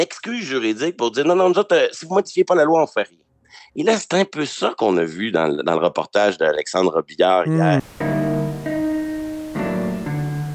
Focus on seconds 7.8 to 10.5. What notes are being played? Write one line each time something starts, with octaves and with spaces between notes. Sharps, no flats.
D3 G3 A#3 D#4 E4 A#4
D#4
D#2 A2 F#3 A3 A#3 D4
D3